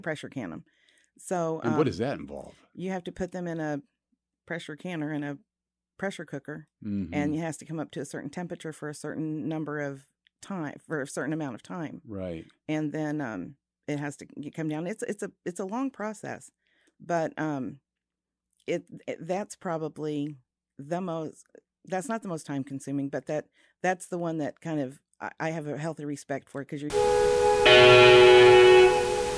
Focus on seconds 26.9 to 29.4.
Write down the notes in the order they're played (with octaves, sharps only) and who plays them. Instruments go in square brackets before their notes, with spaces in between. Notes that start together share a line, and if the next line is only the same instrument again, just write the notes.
[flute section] G#4 B4 G#5
[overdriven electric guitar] F#4 D#5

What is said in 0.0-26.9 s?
pressure can them. So And what um, does that involve? you have to put them in a pressure canner in a pressure cooker, Mhm. and it has to come up to a certain temperature for a certain number of time for a certain amount of time, right, and then um it has to come down. It's it's a it's a long process, but um it, it that's probably the most that's not the most time consuming, but that that's the one that kind of I, I have a healthy respect for because you're